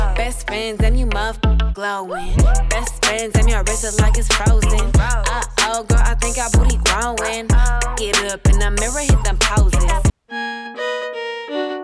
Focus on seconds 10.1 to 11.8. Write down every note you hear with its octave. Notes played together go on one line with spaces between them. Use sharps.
A#3 G#5
B4 D#5
A#4
D4 F#4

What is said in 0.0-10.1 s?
Best friends and you muff glowing. Best friends and your wrist is like it's frozen. Uh oh, girl, I think our booty growing. Get up in the mirror, hit them poses.